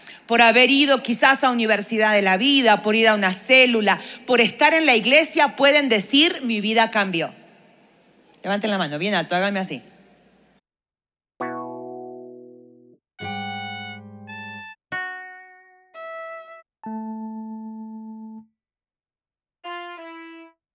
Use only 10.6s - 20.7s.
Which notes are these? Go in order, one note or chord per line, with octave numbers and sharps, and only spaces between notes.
B2 B3 E4 F#4
G#2 G3 F#5 G5
A5
F#4
E5
A3 A5
F4
E4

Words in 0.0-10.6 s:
por haber ido quizás a Universidad de la Vida, por ir a una célula, por estar en la iglesia, pueden decir, mi vida cambió. Levanten la mano, bien alto, háganme así.